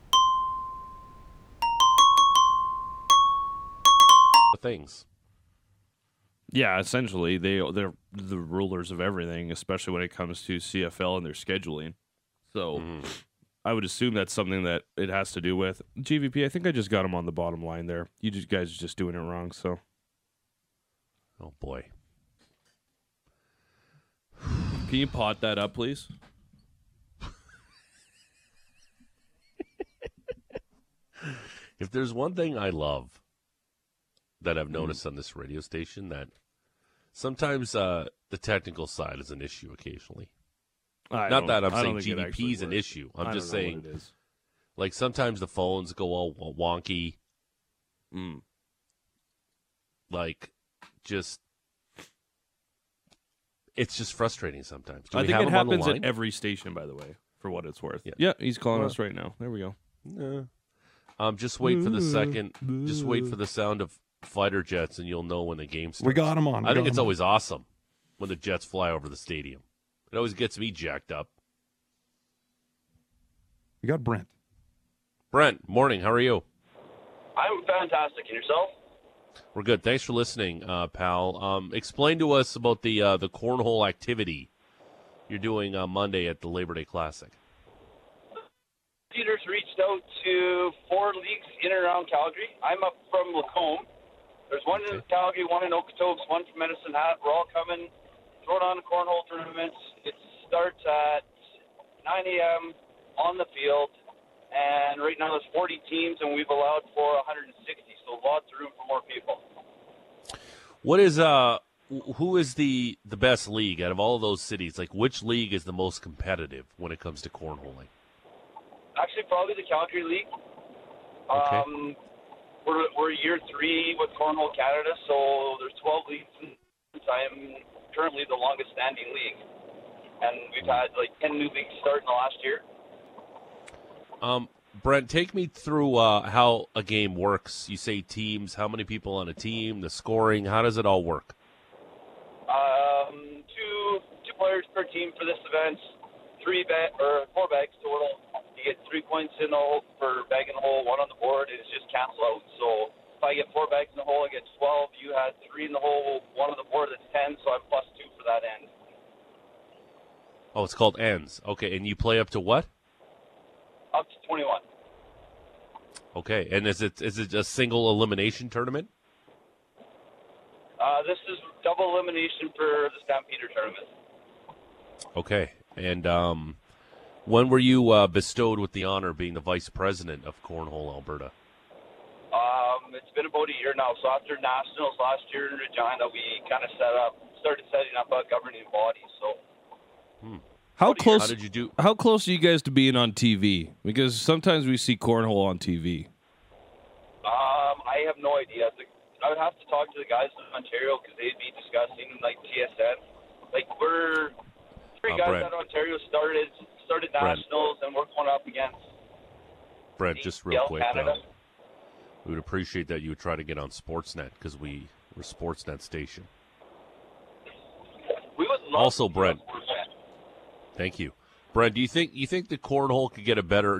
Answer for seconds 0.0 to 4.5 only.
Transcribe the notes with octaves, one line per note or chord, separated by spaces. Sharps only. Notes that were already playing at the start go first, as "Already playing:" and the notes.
C6
A#5
C6
C#6
C#6
C6
C#6
C#6
C#6
C6
A#5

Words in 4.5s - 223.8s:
of things. Yeah, essentially they they're the rulers of everything, especially when it comes to CFL and their scheduling. So I would assume that's something that it has to do with GVP. I think I just got him on the bottom line there. You just guys are just doing it wrong. So Oh boy. can you pot that up, please? If there's one thing I love that I've noticed on this radio station, that sometimes uh, the technical side is an issue occasionally. I Not that I'm I saying don't think it GVP actually is an issue. I'm I just saying, it is. like sometimes the phones go all wonky. Mm. Like, just it's just frustrating sometimes. Do I think it him on the happens at every station, by the way, for what it's worth. Yeah. Yeah, he's calling Well- us right now. There we go. Um, just wait for the second. Just wait for the sound of fighter jets, and you'll know when the game starts. We got him on. We I think it's him on. always awesome when the jets fly over the stadium. It always gets me jacked up. We got Brent. Brent, morning. How are you? I'm fantastic. And yourself? We're good. Thanks for listening, uh, pal. Um, explain to us about the uh, the cornhole activity you're doing on Monday at the Labor Day Classic. Peters reached out to four leagues in and around Calgary. I'm up from Lacombe. There's one in Calgary, one in Okotoks, one from Medicine Hat. We're all coming, throwing on cornhole tournaments. It starts at 9 a.m. on the field, and right now there's 40 teams, and we've allowed for 160, so lots of room for more people. What is uh who is the the best league out of all of those cities? Like which league is the most competitive when it comes to cornholing? Actually, probably the Calgary League. Okay. Um, we're, we're year three with Cornhole Canada, so there's 12 leagues. I'm currently the longest standing league. And we've had like 10 new leagues start in the last year. Um, Brent, take me through uh, how a game works. You say teams. How many people on a team? The scoring. How does it all work? Um, two two players per team for this event. Three bag or four bags total. You get three points in the hole for bag in the hole, one on the board. It's just cancel out. So if I get four bags in the hole, I get 12. You had three in the hole, one on the board. That's 10. So I'm plus two for that end. Oh, it's called ends. Okay, and you play up to what? Up to 21. Okay, and is it is it a single elimination tournament? Uh, this is double elimination for the Stampeder tournament. Okay, and um, when were you uh, bestowed with the honor of being the vice president of Cornhole Alberta? Um, it's been about a year now. So after nationals last year in Regina, we kind of set up, started setting up a governing body. So How What do you- close? How did you do? How close are you guys to being on TV? Because sometimes we see cornhole on TV. um, I have no idea. The, I would have to talk to the guys in Ontario because they'd be discussing like TSN. Like we're three Uh, guys Brent. out of Ontario started started Brent. nationals, and we're going up against Brent, just real quick. Canada. Uh, we would appreciate that you would try to get on Sportsnet because we we're Sportsnet station. We would love Also, Brent. do Thank you, Brent. Do you think you think the cornhole could get a better